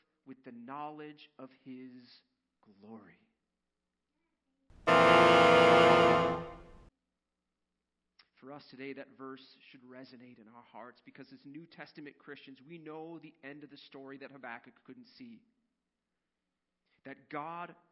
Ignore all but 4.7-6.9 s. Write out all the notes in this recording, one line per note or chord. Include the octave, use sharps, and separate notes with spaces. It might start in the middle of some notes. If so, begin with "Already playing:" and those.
F2 A#2 E3 F3